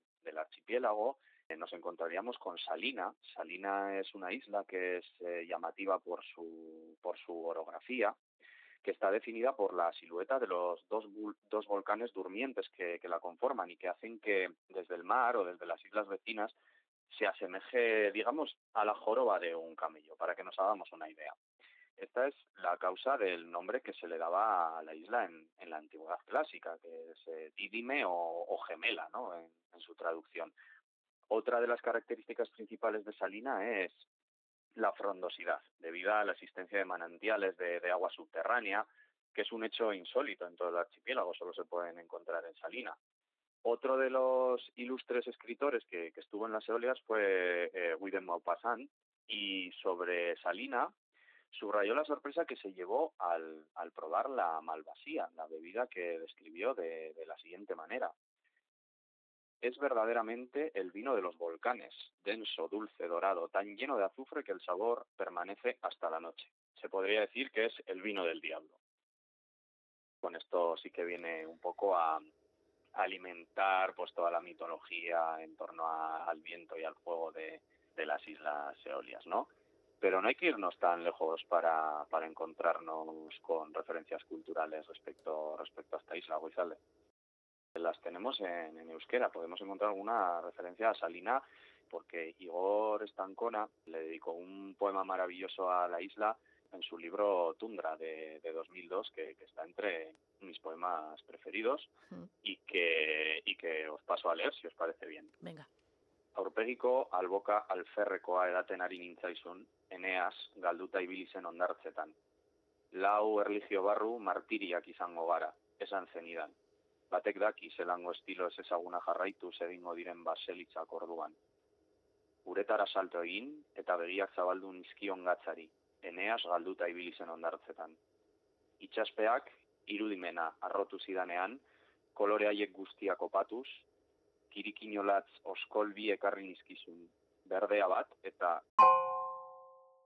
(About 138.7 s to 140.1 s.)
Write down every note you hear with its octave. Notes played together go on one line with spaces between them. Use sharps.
C5 F#5 G#5 A5 C6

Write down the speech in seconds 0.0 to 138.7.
del archipiélago eh, nos encontraríamos con Salina. Salina es una isla que es eh, llamativa por su, por su orografía que está definida por la silueta de los dos, dos volcanes durmientes que, la conforman y que hacen que desde el mar o desde las islas vecinas se asemeje, digamos, a la joroba de un camello, para que nos hagamos una idea. Esta es la causa del nombre que se le daba a la isla en, la antigüedad clásica, que es eh, Didime o, gemela, ¿no? en su traducción. Otra de las características principales de Salina es la frondosidad, debido a la existencia de manantiales de, agua subterránea, que es un hecho insólito en todo el archipiélago, solo se pueden encontrar en Salina. Otro de los ilustres escritores que, estuvo en las Eolias fue eh, Maupassant, y sobre Salina subrayó la sorpresa que se llevó al, probar la malvasía, la bebida que describió de la siguiente manera es verdaderamente el vino de los volcanes, denso, dulce, dorado, tan lleno de azufre que el sabor permanece hasta la noche. Se podría decir que es el vino del diablo. Con esto sí que viene un poco a, alimentar pues toda la mitología en torno al viento y al fuego de, las islas Eolias, ¿no? Pero no hay que irnos tan lejos para, para encontrarnos con referencias culturales respecto, respecto a esta isla, Guizale las tenemos en, euskera. Podemos encontrar alguna referencia a Salina porque Igor Estancona le dedicó un poema maravilloso a la isla en su libro Tundra de, 2002, que, está entre mis poemas preferidos y, que, y que os paso a leer si os parece bien. Venga. Aurpegiko alboka alferrekoa edaten ari nintzaizun, eneas galduta ibili zen ondartzetan. Lau erligio barru martiriak izango gara, esan zenidan batek daki zelango estilo ez ezaguna jarraitu egingo diren baselitzak orduan. Uretara salto egin eta begiak zabaldu nizkion gatzari, eneaz galduta ibili zen ondartzetan. Itxaspeak irudimena arrotu zidanean, kolore haiek guztiak opatuz, kirikinolatz oskol bi ekarri nizkizun, berdea bat eta